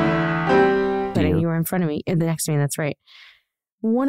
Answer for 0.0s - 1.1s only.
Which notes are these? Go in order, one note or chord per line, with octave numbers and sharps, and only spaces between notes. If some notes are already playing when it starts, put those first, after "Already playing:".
Already playing: E2 D3 A3 E4
G3 C4 G4